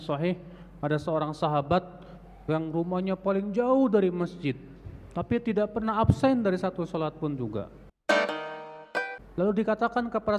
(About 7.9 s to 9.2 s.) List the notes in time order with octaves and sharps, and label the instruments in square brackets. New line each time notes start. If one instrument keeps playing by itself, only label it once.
[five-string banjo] G3 A3 B3 D4 D#4
D#3
B4 G5